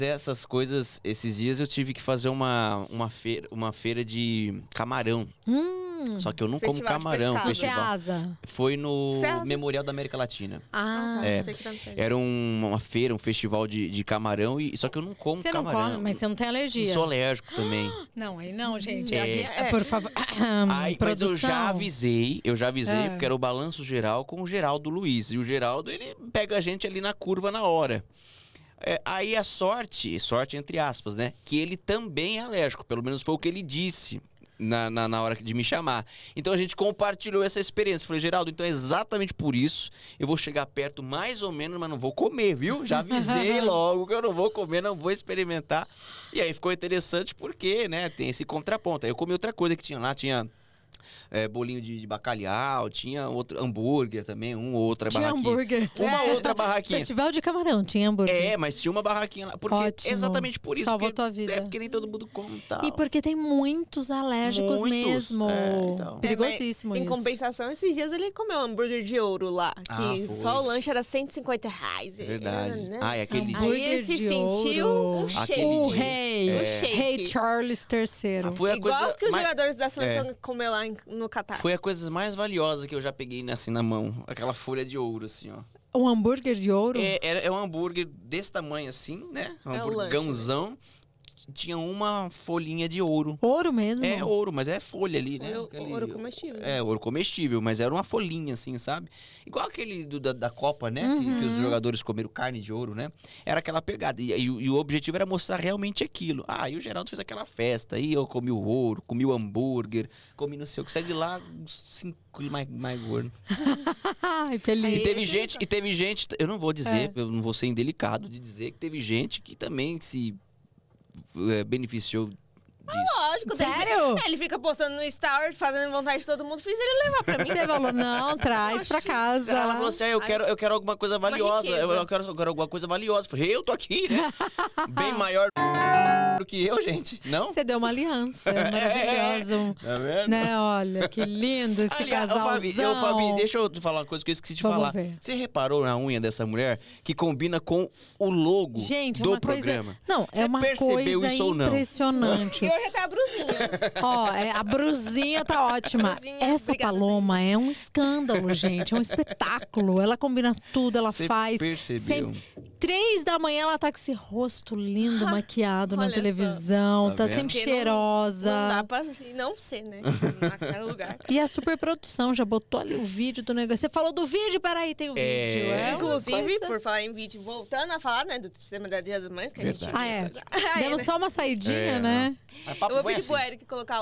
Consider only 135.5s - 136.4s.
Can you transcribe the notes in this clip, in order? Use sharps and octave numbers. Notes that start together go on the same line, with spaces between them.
D3 F4
F4
F#4
G3
C#4